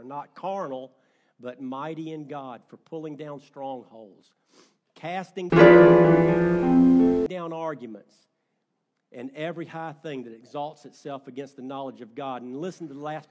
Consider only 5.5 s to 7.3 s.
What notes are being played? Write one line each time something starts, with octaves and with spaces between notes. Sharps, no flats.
E3
F3 F4 G#4 B4 D5
E3
E3
F3
C4
A3